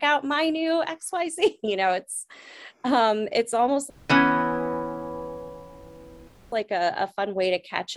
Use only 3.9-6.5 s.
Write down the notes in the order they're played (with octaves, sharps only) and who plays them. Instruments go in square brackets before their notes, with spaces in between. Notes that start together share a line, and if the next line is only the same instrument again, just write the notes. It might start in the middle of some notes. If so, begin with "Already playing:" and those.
[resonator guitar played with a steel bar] E3 B3 C#4